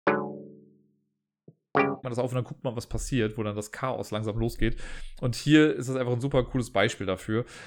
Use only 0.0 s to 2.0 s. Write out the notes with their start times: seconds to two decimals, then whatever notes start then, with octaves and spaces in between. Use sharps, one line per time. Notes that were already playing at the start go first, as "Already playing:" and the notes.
0.07 G#2 D3 F#3
1.75 G1 C#3 G#3 G4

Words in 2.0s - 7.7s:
man das auf und dann guckt man, was passiert, wo dann das Chaos langsam losgeht. Und hier ist das einfach ein super cooles Beispiel dafür.